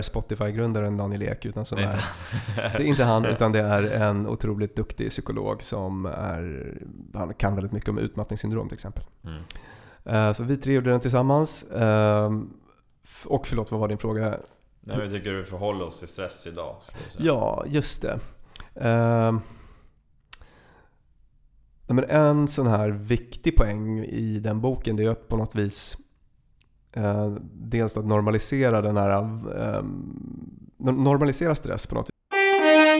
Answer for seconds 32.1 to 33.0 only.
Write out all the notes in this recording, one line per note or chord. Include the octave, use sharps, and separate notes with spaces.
G4
D#4